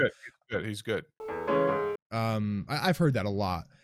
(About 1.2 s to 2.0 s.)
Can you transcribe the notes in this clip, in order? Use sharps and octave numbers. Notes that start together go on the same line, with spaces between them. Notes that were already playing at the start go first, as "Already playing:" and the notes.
Already playing: A4
E2
C#3 E3 G#3 C#4
G#2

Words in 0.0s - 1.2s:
Good. Good. He's good.